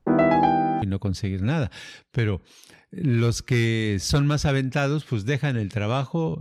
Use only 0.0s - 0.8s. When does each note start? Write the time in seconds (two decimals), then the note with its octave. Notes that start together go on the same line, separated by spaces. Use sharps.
0.06 D#3 G3 B3 E4
0.19 E5
0.31 G#5
0.43 G5